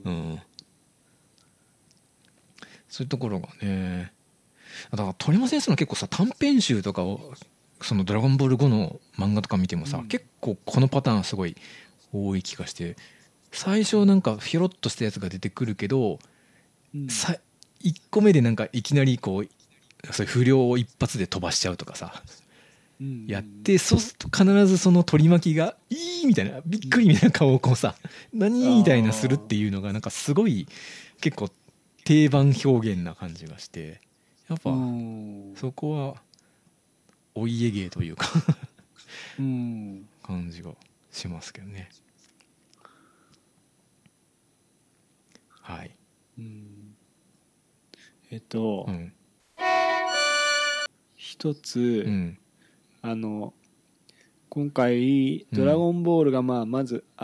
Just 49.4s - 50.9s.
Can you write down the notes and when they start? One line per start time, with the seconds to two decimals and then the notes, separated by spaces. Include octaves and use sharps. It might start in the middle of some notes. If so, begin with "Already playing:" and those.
49.60 E4 F#4
50.09 D5 F#6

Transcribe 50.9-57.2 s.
一つ、うん。あの今回「ドラゴンボール」がまあまず